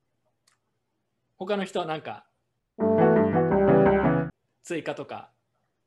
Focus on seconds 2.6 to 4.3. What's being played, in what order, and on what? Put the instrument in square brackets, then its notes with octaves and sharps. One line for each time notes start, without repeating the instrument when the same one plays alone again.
[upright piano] G2 [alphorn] A3
[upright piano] E3 B3 F#4
G2
E3 B3 F#4
[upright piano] C#2 [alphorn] G3
[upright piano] C#3 E3 B3
C#2
C#3 E3 B3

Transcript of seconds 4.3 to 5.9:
追加とか